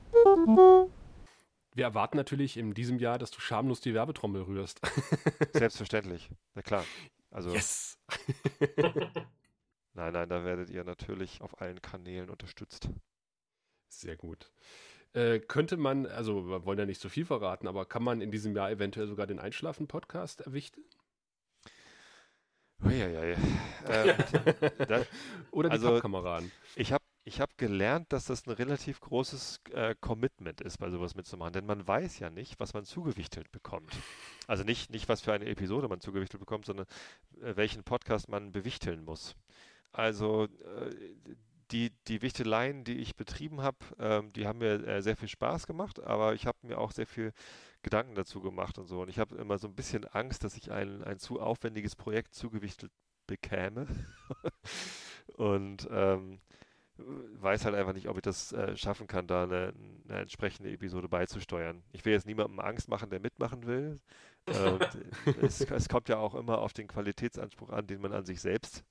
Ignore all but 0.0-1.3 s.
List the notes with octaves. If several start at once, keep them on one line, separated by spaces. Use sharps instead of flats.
A#4
G4
E4
A3
F#4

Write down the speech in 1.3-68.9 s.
Wir erwarten natürlich in diesem Jahr, dass du schamlos die Werbetrommel rührst. Selbstverständlich. Na klar. Also. Yes! nein, nein, da werdet ihr natürlich auf allen Kanälen unterstützt. Sehr gut. Äh, könnte man, also wir wollen ja nicht so viel verraten, aber kann man in diesem Jahr eventuell sogar den Einschlafen-Podcast erwichten? Uiuiui. Ähm, da, Oder die also, Pappkameraden. Ich habe ich hab gelernt, dass das ein relativ großes äh, Commitment ist, bei sowas mitzumachen. Denn man weiß ja nicht, was man zugewichtelt bekommt. Also nicht, nicht was für eine Episode man zugewichtelt bekommt, sondern äh, welchen Podcast man bewichteln muss. Also äh, die, die Wichteleien, die ich betrieben habe, ähm, die haben mir äh, sehr viel Spaß gemacht, aber ich habe mir auch sehr viel Gedanken dazu gemacht und so. Und ich habe immer so ein bisschen Angst, dass ich ein, ein zu aufwendiges Projekt zugewichtelt bekäme. und ähm, weiß halt einfach nicht, ob ich das äh, schaffen kann, da eine, eine, entsprechende Episode beizusteuern. Ich will jetzt niemandem Angst machen, der mitmachen will. Äh, es, es, kommt ja auch immer auf den Qualitätsanspruch an, den man an sich selbst